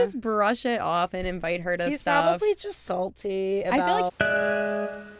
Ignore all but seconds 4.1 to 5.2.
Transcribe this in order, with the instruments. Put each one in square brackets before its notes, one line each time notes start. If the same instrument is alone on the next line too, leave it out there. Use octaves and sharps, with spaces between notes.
[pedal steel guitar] G#3 D5 E5 F#6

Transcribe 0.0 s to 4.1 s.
just brush it off and invite her to he's stuff. probably just salty. About, I feel like